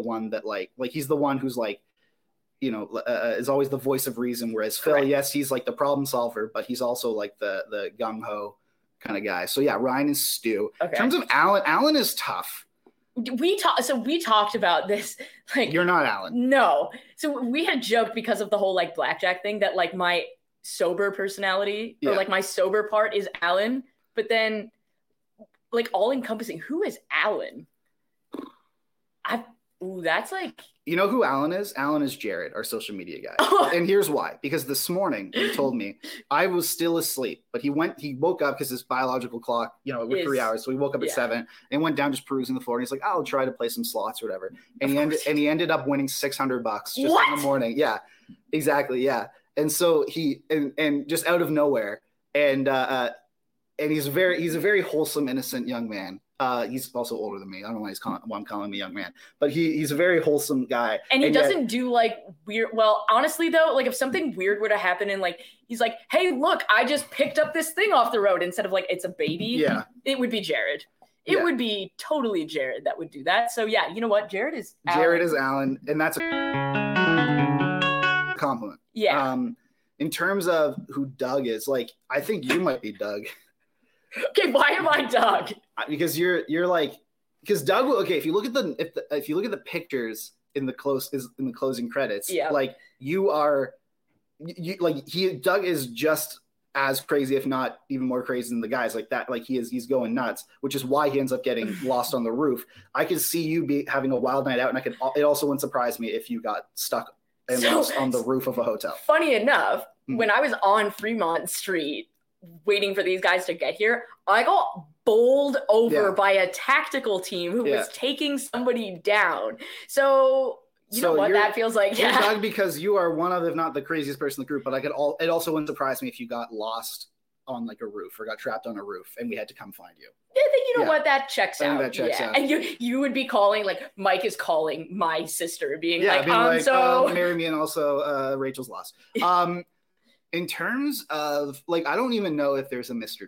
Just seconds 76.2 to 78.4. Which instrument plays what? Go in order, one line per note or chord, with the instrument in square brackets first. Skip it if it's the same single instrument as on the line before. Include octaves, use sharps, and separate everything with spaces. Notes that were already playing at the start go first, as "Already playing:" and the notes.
Already playing: [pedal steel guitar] E4
C#4
C#3
G#3
[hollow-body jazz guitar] F#3 [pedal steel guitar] F#4
[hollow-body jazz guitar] E3
[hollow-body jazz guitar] D3 [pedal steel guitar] B3
[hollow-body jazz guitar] D3
[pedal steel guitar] C#3
F#3
C#5
F#4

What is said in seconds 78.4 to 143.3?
compliment. yeah. Um, in terms of who Doug is, like I think you might be Doug okay, why am I Doug? because you're you're like because Doug. Okay, if you look at the if the, if you look at the pictures in the close is in the closing credits, Yeah. like you are, you like he Doug is just as crazy, if not even more crazy than the guys like that. Like he is, he's going nuts, which is why he ends up getting lost on the roof. I could see you be having a wild night out, and I could. It also wouldn't surprise me if you got stuck and So- lost on the roof of a hotel. Funny enough, Hmm. when I was on Fremont Street waiting for these guys to get here, I got bowled over Yeah. by a tactical team who Yeah. was taking somebody down. So you So know what that feels like? You're Yeah. Because you are one of, if not the craziest person in the group. But I could all. It also wouldn't surprise me if you got lost on like a roof or got trapped on a roof, and we had to come find you. Yeah, then you know Yeah. what? That checks out. that checks yeah. out. And you you would be calling like Mike is calling my sister, being Yeah, like, being um, like, so uh, marry me, and also uh, Rachel's lost. Um, in terms of like, I don't even know if there's a Mr.